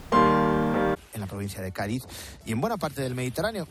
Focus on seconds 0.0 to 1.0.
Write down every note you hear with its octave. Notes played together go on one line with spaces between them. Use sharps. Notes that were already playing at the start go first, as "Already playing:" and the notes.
D#2 D#3 G3 A#3 C6
D#3 G3 A#3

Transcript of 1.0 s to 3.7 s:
en la provincia de Cádiz y en buena parte del Mediterráneo.